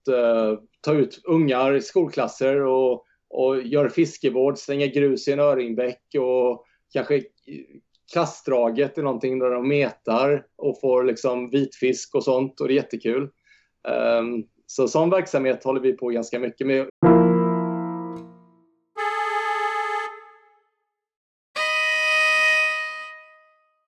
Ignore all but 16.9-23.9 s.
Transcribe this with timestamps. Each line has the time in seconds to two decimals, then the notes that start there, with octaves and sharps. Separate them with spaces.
17.03 F3 A#3 E4
18.97 G#4 A4
21.56 D#5 B5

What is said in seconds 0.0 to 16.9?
Uh, ta ut ungar i skolklasser och, och gör fiskevård, slänga grus i en öringbäck och kanske kastdraget är någonting där de metar och får liksom vitfisk och sånt och det är jättekul. Um, så sån verksamhet håller vi på ganska mycket med.